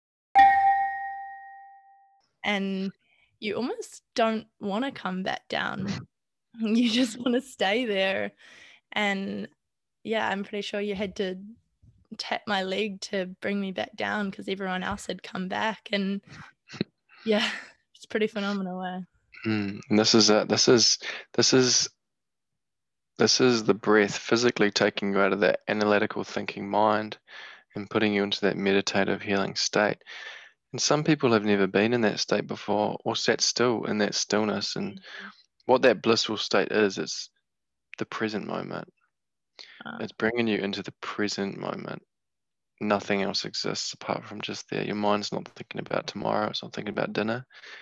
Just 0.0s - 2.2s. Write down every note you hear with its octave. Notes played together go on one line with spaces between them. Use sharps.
G5 A#6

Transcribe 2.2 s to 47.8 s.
And you almost don't want to come back down. You just want to stay there. And yeah, I'm pretty sure you had to tap my leg to bring me back down because everyone else had come back. And yeah, It's pretty phenomenal, eh? Mm, and this is it. This is this is this is the breath physically taking you out of that analytical thinking mind and putting you into that meditative healing state. And some people have never been in that state before or sat still in that stillness. And mm-hmm. what that blissful state is, it's the present moment. Uh, it's bringing you into the present moment. Nothing else exists apart from just there. Your mind's not thinking about tomorrow, it's not thinking about dinner.